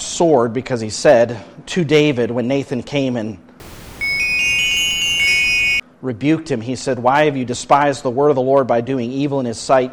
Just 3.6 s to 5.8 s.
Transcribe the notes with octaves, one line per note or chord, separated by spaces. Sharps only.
C#7
D#7
F7
F#7
F7
F#7
F#7
F7
C#7
D#7